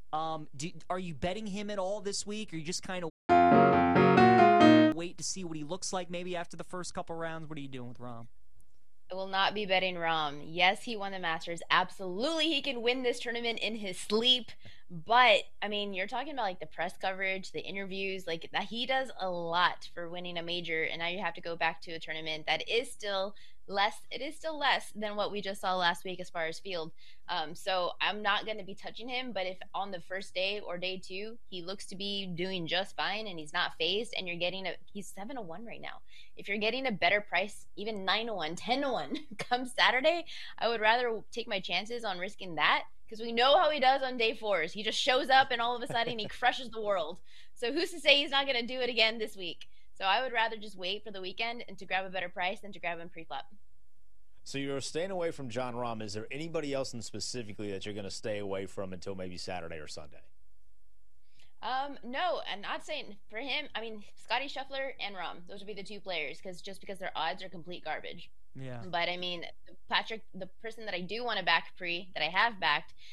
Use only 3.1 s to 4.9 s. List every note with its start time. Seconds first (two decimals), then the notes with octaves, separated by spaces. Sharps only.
3.29 F2 F4
3.51 C#3 F#3 A#3
3.73 F2
3.95 C#3 F#3 A#3
4.17 A#2 F#4
4.38 G#3 F4
4.60 A#2 D#4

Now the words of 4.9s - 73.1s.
wait to see what he looks like maybe after the first couple rounds? What are you doing with Rahm? I will not be betting Rahm. Yes, he won the Masters. Absolutely, he can win this tournament in his sleep. But I mean, you're talking about like the press coverage, the interviews, like that. He does a lot for winning a major, and now you have to go back to a tournament that is still less it is still less than what we just saw last week as far as field. Um, so i'm not going to be touching him but if on the first day or day two he looks to be doing just fine and he's not phased and you're getting a he's 7 to 1 right now. If you're getting a better price even 9 to 1 10 to 1 come saturday i would rather take my chances on risking that because we know how he does on day fours. He just shows up and all of a sudden he crushes the world. So who's to say he's not going to do it again this week so I would rather just wait for the weekend and to grab a better price than to grab him pre-flop. So you're staying away from Jon Rahm. Is there anybody else in specifically that you're going to stay away from until maybe Saturday or Sunday? Um, no, I'm not saying for him. I mean, Scotty Scheffler and Rahm, those would be the two players because just because their odds are complete garbage. Yeah. But I mean, Patrick, the person that I do want to back pre that I have backed